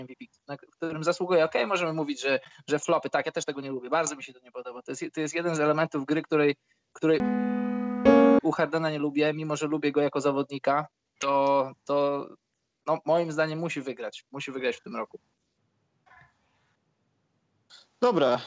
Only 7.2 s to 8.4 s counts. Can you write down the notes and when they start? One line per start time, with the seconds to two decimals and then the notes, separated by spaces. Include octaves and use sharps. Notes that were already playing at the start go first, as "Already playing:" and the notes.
Already playing: G#3 B3
8.05 A#3 C#4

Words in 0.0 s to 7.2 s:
MVP, w którym zasługuje, ok, możemy mówić, że, że flopy, tak, ja też tego nie lubię, bardzo mi się to nie podoba. To jest, to jest jeden z elementów gry, której, której